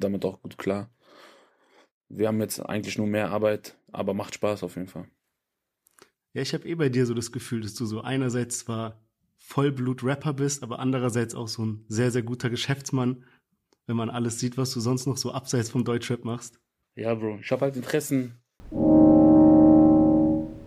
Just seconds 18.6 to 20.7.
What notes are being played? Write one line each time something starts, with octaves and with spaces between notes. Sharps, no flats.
D#2 A2 F3 C4 C#4 D#4